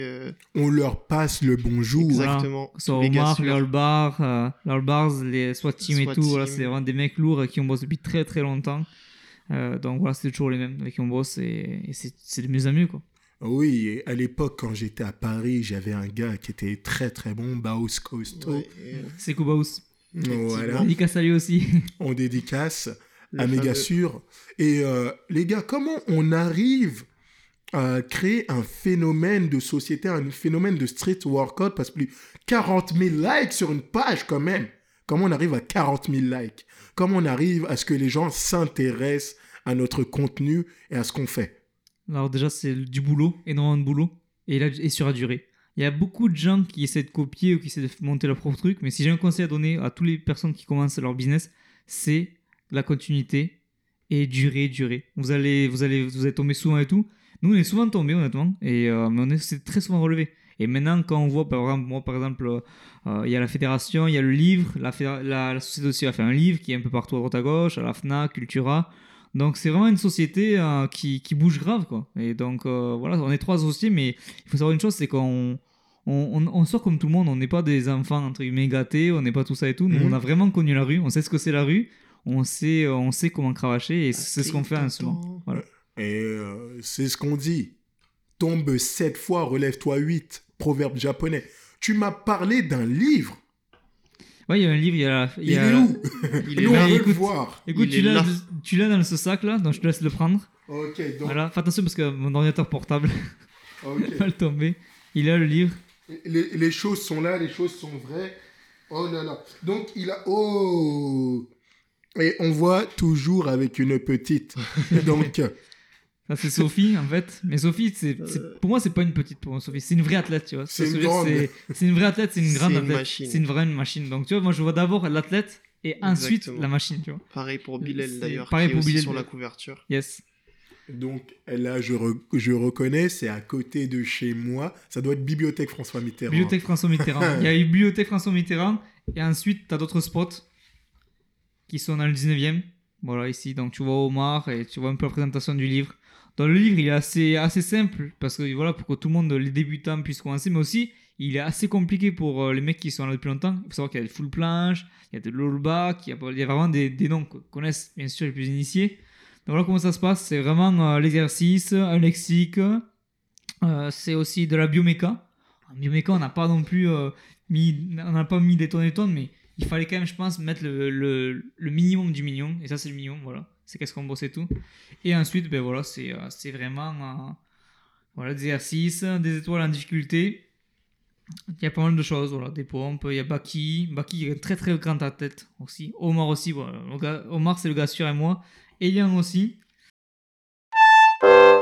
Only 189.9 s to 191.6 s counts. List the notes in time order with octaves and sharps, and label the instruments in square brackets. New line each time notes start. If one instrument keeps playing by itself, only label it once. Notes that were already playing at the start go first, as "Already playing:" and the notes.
[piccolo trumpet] A5
[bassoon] G2 [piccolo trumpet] C5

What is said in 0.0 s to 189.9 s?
euh, On leur passe le bonjour. Voilà. exactement. Soit Méga Omar, Bars, euh, les All Bars, les SWAT Team et tout, voilà, Team. c'est vraiment des mecs lourds avec qui on bosse depuis très très longtemps. Euh, donc voilà, c'est toujours les mêmes avec qui on bosse et, et c'est c'est de mieux en mieux quoi. Oui, et à l'époque, quand j'étais à Paris, j'avais un gars qui était très très bon, Baus Costo. Ouais, et, euh, C'est Kubaus. Voilà, Dédicace à lui aussi. on dédicace le à méga sûr. Et euh, les gars, comment on arrive à créer un phénomène de société, un phénomène de street workout, parce que plus 40 000 likes sur une page quand même. Comment on arrive à 40 000 likes? Comment on arrive à ce que les gens s'intéressent à notre contenu et à ce qu'on fait? Alors déjà, c'est du boulot, énormément de boulot, et, là, et sur la durée. Il y a beaucoup de gens qui essaient de copier ou qui essaient de monter leur propre truc, mais si j'ai un conseil à donner à toutes les personnes qui commencent leur business, c'est la continuité et durer, durer. Vous allez, vous allez, vous allez tomber souvent et tout. Nous, on est souvent tombés, honnêtement, et euh, mais on est c'est très souvent relevé. Et maintenant, quand on voit, par exemple, moi, par exemple, euh, euh, il y a la fédération, il y a le livre, la, la, la société aussi a fait un livre qui est un peu partout à droite à gauche, à la FNAC, Cultura. Donc c'est vraiment une société euh, qui, qui bouge grave quoi. Et donc voilà, on est trois associés, mais il faut savoir une chose, c'est qu'on on, on, on sort comme tout le monde. On n'est pas des enfants entre guillemets gâtés, on n'est pas tout ça et tout. Nous, Mhm. on a vraiment connu la rue, on sait ce que c'est la rue, on sait, euh, on sait comment cravacher et c'est ce qu'on fait moment. Voilà. Et euh, c'est ce qu'on dit. Tombe sept fois, relève-toi huit. Proverbe japonais. Tu m'as parlé d'un livre. Ouais, il y a un livre, il y a. il Il, y a- est où? Il est Nous, là, on veut écoute. le voir. Écoute, Il tu l'as, là. tu l'as dans ce sac là, donc je te laisse le prendre. Ok, donc, Voilà, fais attention parce que mon ordinateur portable ok. va le tomber. Il a le livre. Les, les choses sont là, les choses sont vraies. Oh là là. Donc, il a... Oh Et on voit toujours avec une petite. Donc, Ça, c'est Sophie, en fait. Mais Sophie, c'est, c'est- Euh. pour moi, c'est pas une petite pour moi, Sophie. C'est une vraie athlète, tu vois. C'est une grande. C'est, c'est une vraie athlète, c'est une grande C'est une athlète. machine. C'est une vraie machine. Donc, tu vois, moi, je vois d'abord l'athlète et ensuite Exactement. la machine, tu vois. Pareil pour Bilal d'ailleurs, pareil qui est pour aussi Bilal, sur la couverture. Yes. Donc là, je, re- je reconnais, c'est à côté de chez moi. Ça doit être Bibliothèque François Mitterrand. Bibliothèque François Mitterrand. Il y a eu Bibliothèque François Mitterrand. Et ensuite, t'as d'autres spots qui sont dans le 19e. Voilà, ici. Donc, tu vois Omar et tu vois un peu la présentation du livre. Dans le livre, il est assez, assez simple parce que voilà, pour que tout le monde, les débutants, puissent commencer. Mais aussi, il est assez compliqué pour euh, les mecs qui sont là depuis longtemps. Il faut savoir qu'il y a des full planches, il y a de l'allback, il il y a vraiment des, des noms que connaissent bien sûr les plus initiés. Donc voilà comment ça se passe. C'est vraiment euh, l'exercice, un lexique. Euh, c'est aussi de la bioméca. En bioméca, on n'a pas non plus euh, mis, on n'a pas mis des tonnes et tonnes, mais il fallait quand même, je pense, mettre le, le, le minimum du minimum. Et ça, c'est le minimum, voilà. C'est qu'est-ce qu'on bosse et tout. Et ensuite, ben voilà, c'est euh, c'est vraiment euh, voilà, des exercices, des étoiles en difficulté. Il y a pas mal de choses, voilà, des pompes. Il y a Baki, Baki est très très grand à tête aussi. Omar aussi, voilà. Omar, c'est le gars sûr et moi. Elian aussi.